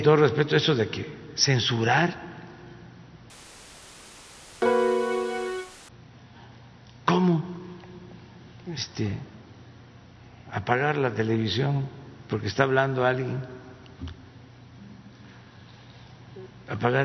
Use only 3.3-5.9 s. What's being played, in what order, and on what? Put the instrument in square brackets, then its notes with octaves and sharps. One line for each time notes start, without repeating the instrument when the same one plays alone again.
[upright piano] A#3 B4 [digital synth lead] F#4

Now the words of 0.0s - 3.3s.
todo respeto, eso de que censurar.